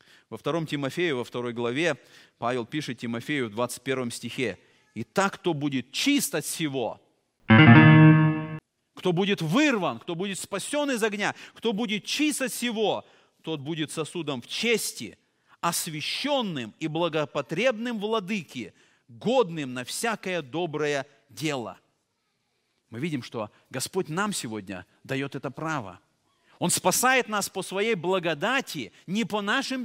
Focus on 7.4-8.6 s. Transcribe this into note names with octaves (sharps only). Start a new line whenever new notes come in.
A2
D#3
A#2
D#3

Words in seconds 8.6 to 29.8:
кто будет вырван, кто будет спасен из огня, кто будет чист от всего, тот будет сосудом в чести, освященным и благопотребным владыке, годным на всякое доброе дело». Мы видим, что Господь нам сегодня дает это право– он спасает нас по своей благодати, не по нашим